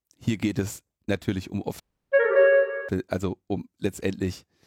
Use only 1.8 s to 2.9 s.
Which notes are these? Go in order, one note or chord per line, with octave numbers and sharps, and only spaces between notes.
C#5
A#4
A4
G4
C#5